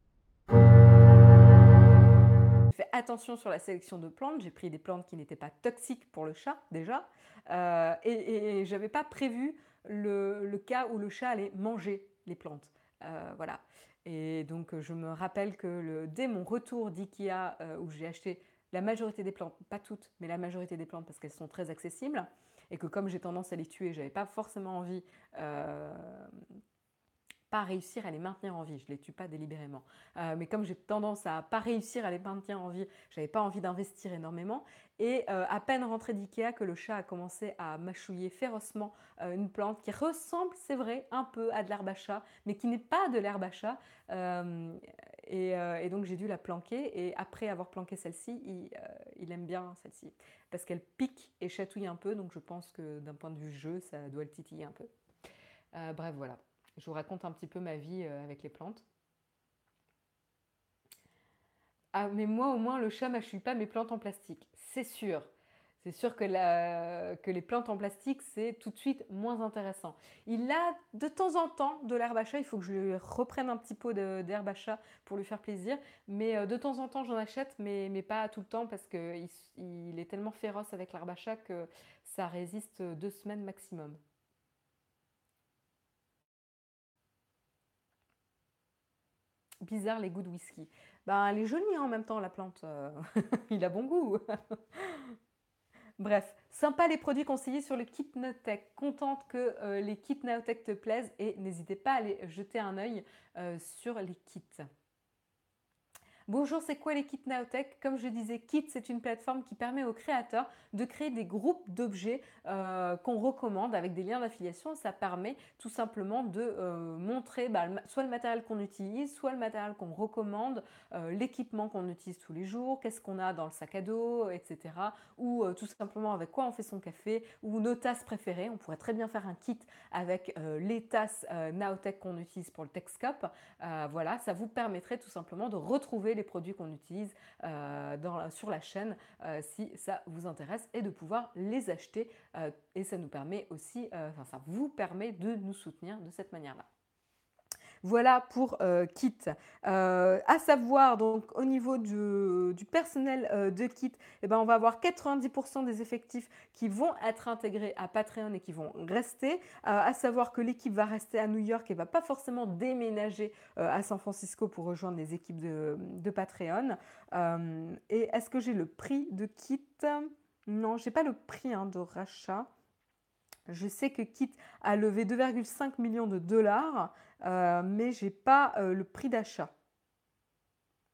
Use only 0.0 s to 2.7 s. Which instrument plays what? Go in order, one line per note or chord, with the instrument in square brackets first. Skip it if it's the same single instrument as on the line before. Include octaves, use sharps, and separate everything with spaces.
[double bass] F#2 A#2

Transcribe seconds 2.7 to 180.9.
fait attention sur la sélection de plantes. J'ai pris des plantes qui n'étaient pas toxiques pour le chat déjà. Euh, et, je n'avais pas prévu le, cas où le chat allait manger les plantes. voilà. Et donc, je me rappelle que dès mon retour d'IKEA, où j'ai acheté la majorité des plantes, pas toutes, mais la majorité des plantes parce qu'elles sont très accessibles, et que comme j'ai tendance à les tuer, j'avais pas forcément envie pas réussir à les maintenir en vie. Je ne les tue pas délibérément. Euh, mais comme j'ai tendance à pas réussir à les maintenir en vie, j'avais pas envie d'investir énormément. Et euh, à peine rentré d'Ikea que le chat a commencé à mâchouiller férocement euh, une plante qui ressemble, c'est vrai, un peu à de l'herbe à chat, mais qui n'est pas de l'herbe à chat. Et, donc j'ai dû la planquer. Et après avoir planqué celle-ci, il, il, aime bien celle-ci. Parce qu'elle pique et chatouille un peu. Donc je pense que d'un point de vue jeu, ça doit le titiller un peu. bref, voilà. Je vous raconte un petit peu ma vie euh, avec les plantes. Ah, mais moi, au moins, le chat mâchouille pas mes plantes en plastique. C'est sûr. C'est sûr que, les plantes en plastique, c'est tout de suite moins intéressant. Il a de temps en temps de l'herbe à chat. Il faut que je lui reprenne un petit pot d'herbe à chat pour lui faire plaisir. Mais euh, de temps en temps, j'en achète, mais, pas tout le temps parce qu'il il est tellement féroce avec l'herbe à chat que ça résiste deux semaines maximum. Bizarre les goûts de whisky. Ben, elle est jolie hein, en même temps, la plante. Euh, il a bon goût. Bref, sympa les produits conseillés sur le kit Naotech. Contente que euh, les kits Naotech te plaisent et n'hésitez pas à aller jeter un œil euh, sur les kits. Bonjour, c'est quoi les kits Naotech? Comme je disais, Kit, c'est une plateforme qui permet aux créateurs de créer des groupes d'objets euh, qu'on recommande avec des liens d'affiliation. Ça permet tout simplement de euh, montrer bah, soit le matériel qu'on utilise, soit le matériel qu'on recommande, euh, l'équipement qu'on utilise tous les jours, qu'est-ce qu'on a dans le sac à dos, etc. Ou tout simplement avec quoi on fait son café, ou nos tasses préférées. On pourrait très bien faire un kit avec les tasses Naotech qu'on utilise pour le Techscope. voilà, ça vous permettrait tout simplement de retrouver les produits qu'on utilise euh, sur la chaîne euh, si ça vous intéresse et de pouvoir les acheter. Euh, et ça nous permet aussi, enfin ça vous permet de nous soutenir de cette manière-là. Voilà pour euh, Kit. Euh, à savoir, donc au niveau du, personnel euh, de Kit, eh ben, on va avoir 90% des effectifs qui vont être intégrés à Patreon et qui vont rester. à savoir que l'équipe va rester à New York et va pas forcément déménager à San Francisco pour rejoindre les équipes de, Patreon. et est-ce que j'ai le prix de Kit? Non, j'ai pas le prix hein, de rachat. Je sais que Kit a levé 2,5 millions de dollars, euh, mais je n'ai pas euh, le prix d'achat.